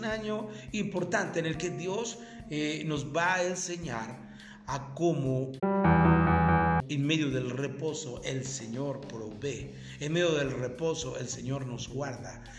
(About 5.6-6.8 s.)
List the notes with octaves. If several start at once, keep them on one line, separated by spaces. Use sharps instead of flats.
G3
E2
E2
E2
E2